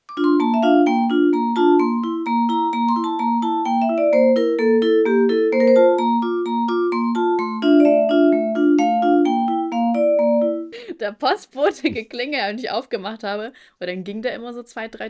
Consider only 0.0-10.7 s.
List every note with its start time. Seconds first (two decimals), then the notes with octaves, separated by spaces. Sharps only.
0.09 D6
0.17 D4 F4
0.24 C6
0.40 A#3 A5
0.54 E5
0.63 D4 F4 F5
0.86 A#3 G5
1.10 D4 F4
1.33 A#3 A#5
1.56 D4 F4 A5
1.79 A#3 C6
2.04 E4
2.26 A#3 A#5
2.49 E4 A#5
2.73 A#3 A#5
2.89 C6
2.96 E4
3.04 A5
3.19 A#3 A#5
3.42 E4 A5
3.65 A#3 G5
3.82 E5
3.89 E4
3.98 D5
4.13 A#3 C5
4.36 E4 A#4
4.59 A#3 A4
4.82 E4 A4
5.06 A#3 G4
5.29 E4 A4
5.52 A#3 C5
5.60 A#4
5.67 C5
5.76 F4 A5
5.98 A#3 A#5
6.22 F4 D6
6.46 A#3 A#5
6.68 F4 D6
6.92 A#3 C6
7.15 F4 A5
7.39 A3 C6
7.62 D4 F4 E5
7.80 D5
7.85 A3 E5
8.09 D4 F4
8.32 A3
8.55 D4 F4
8.79 A3 F5
9.03 D4 F4
9.25 A#3 G5
9.48 E4
9.72 A#3 F5
9.94 E4 D5
10.19 A#3
10.42 E4